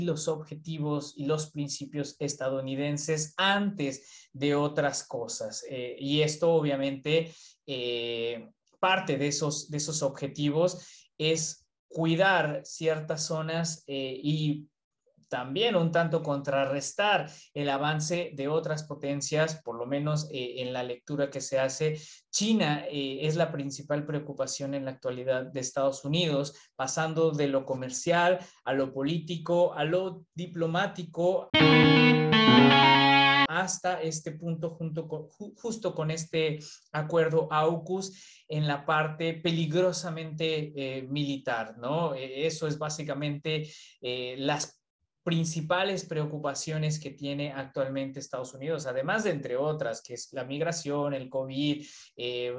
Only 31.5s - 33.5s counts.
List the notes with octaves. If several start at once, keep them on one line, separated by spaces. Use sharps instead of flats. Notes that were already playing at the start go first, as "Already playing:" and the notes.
D#4
D#3 C#4
B3
C#4
B3
A3
B2
C#3 B3
C#4
D#4
C#4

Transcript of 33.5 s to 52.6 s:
hasta este punto junto justo con este acuerdo AUKUS en la parte peligrosamente eh, militar, ¿no? eso es básicamente las principales preocupaciones que tiene actualmente Estados Unidos, además de entre otras, que es la migración, el COVID, eh,